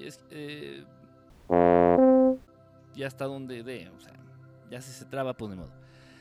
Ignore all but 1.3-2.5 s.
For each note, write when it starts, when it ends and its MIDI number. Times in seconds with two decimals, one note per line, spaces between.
1.51 1.95 41
1.98 2.30 60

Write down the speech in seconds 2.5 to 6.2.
ya está donde de, o sea, ya si se traba, pues de modo.